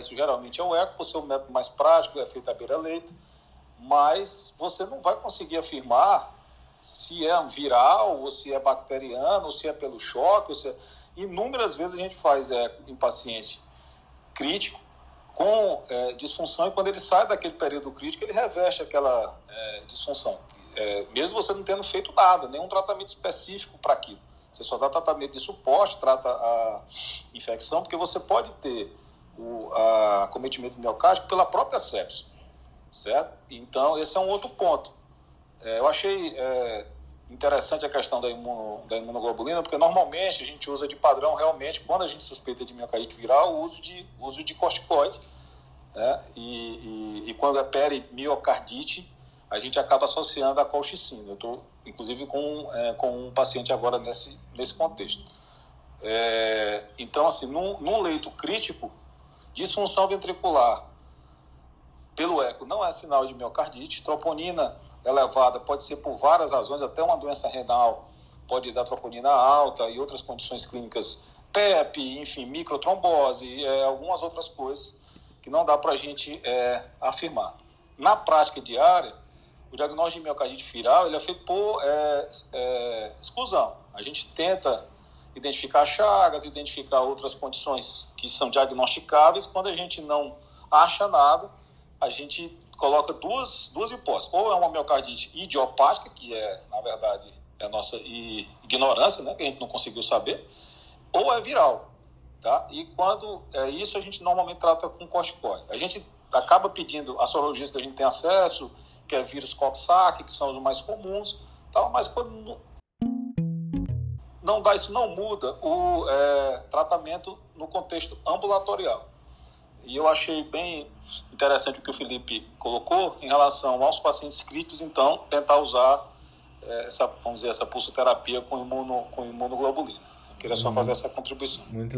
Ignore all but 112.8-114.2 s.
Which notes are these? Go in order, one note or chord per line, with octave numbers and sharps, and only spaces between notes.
A#3 C4
E3
F#1 F3 C#4
F2 B2